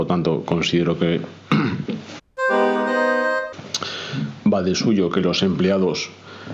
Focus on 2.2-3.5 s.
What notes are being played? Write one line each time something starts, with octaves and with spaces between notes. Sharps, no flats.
C5
G#3 B3 D#4 G4 B4
B3 D#4 C5 D#5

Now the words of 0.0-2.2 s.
lo tanto considero que